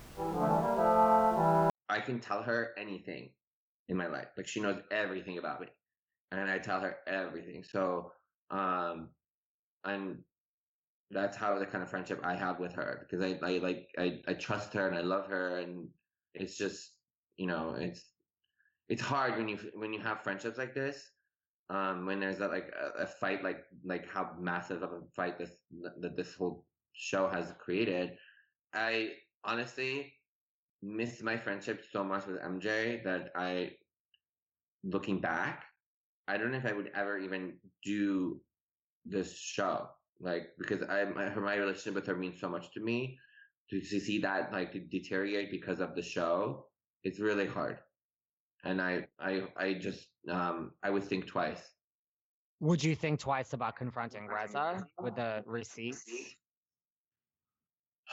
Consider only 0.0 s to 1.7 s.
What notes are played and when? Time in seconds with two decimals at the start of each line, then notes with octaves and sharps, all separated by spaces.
0.17 E3 G3
0.27 G3
0.31 D3 F3
0.40 A3
0.46 E3 G3
0.61 G3 A#3
0.76 F3 A3
1.35 E3 G3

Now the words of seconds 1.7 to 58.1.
I can tell her anything in my life. Like she knows everything about me, and I tell her everything. So, um, and that's how the kind of friendship I have with her because I, I like I, I trust her and I love her, and it's just you know it's it's hard when you when you have friendships like this um, when there's a, like a, a, fight like like how massive of a fight this that this whole show has created i honestly miss my friendship so much with mj that i looking back i don't know if i would ever even do this show like because i my, my relationship with her means so much to me to, to see that like deteriorate because of the show, it's really hard. And I, I, I just, um, I would think twice. Would you think twice about confronting Reza with the receipts?